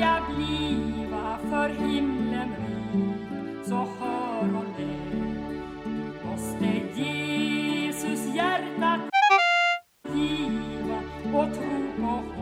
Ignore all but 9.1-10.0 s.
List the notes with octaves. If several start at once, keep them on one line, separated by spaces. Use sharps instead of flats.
G5
G#5
G4
F5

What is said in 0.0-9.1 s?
jag bliva för himlen rik? Så hör och lär Du måste Jesus hjärtat